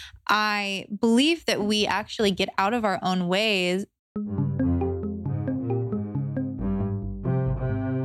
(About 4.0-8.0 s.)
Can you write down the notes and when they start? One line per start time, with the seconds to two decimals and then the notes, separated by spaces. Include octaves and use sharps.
4.16 G#3
4.26 G2
4.38 C#3
4.59 F2 C4
4.81 G4
5.03 G#3
5.26 G#2 C#3
5.48 C4
5.59 A#2
5.70 G4
5.92 G#2 G#3
6.15 C#3
6.37 C4
6.58 G#1 G2
6.80 G#2
7.02 G#1
7.24 C3 F3
7.46 G#1
7.58 C3
7.69 G#2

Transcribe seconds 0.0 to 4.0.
I believe that we actually get out of our own ways